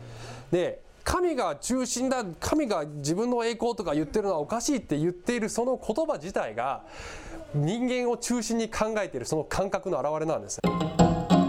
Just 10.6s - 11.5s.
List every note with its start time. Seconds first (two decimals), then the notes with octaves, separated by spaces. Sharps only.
10.64 A#1 C6
10.81 D#3
10.99 E3 B3 D#4 F4 A#4 G#5
11.30 F#3 C#4 D#4 F4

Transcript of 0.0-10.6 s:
で神が中心だ神が自分の栄光とか言ってるのはおかしいって言っているその言葉自体が人間を中心に考えているその感覚の表れなんです。